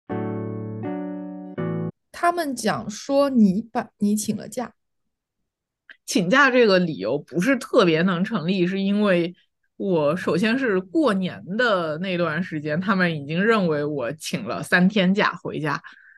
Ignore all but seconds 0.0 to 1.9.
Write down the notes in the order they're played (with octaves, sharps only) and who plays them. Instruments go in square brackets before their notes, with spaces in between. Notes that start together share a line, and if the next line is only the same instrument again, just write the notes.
[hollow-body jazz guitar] A2 F#3 A3 D4 F#4
F#3 D4 F#4
A2 E3 B3 F#4 D5